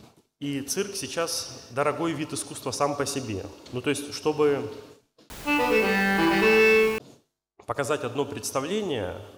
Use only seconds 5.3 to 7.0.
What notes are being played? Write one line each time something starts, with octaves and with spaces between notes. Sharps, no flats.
D4
B3
A3
G3
E3
G3
A3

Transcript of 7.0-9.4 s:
показать одно представление,